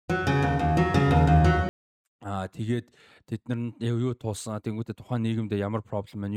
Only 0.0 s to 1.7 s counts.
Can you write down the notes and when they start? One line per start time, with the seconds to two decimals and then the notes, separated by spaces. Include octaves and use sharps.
0.10 F#3
0.27 C#3
0.42 D#2
0.59 D#2
0.77 F#3
0.94 C#3
1.11 D#2
1.27 D#2
1.44 F#3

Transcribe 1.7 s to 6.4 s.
Аа тэгээд тэд нар юу туулсан? Тэнгуүтэ тухайн нийгэмдээ ямар проблем байна?